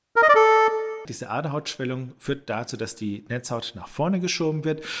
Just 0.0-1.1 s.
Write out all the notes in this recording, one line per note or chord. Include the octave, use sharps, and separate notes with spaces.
A#4
D#5
D5
A4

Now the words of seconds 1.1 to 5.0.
Diese Aderhautschwellung führt dazu, dass die Netzhaut nach vorne geschoben wird.